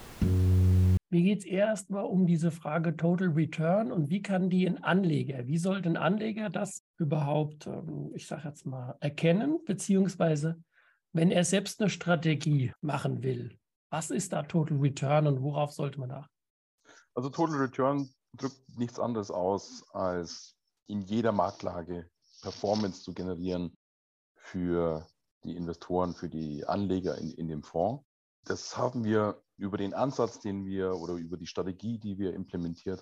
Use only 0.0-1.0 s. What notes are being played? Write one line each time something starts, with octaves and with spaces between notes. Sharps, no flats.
F#2